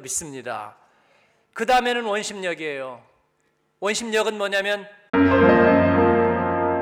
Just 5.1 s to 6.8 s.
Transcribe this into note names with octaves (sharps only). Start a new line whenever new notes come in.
F#2 A#4
C5
F3 A#3
D#5
F#2
F3 A#3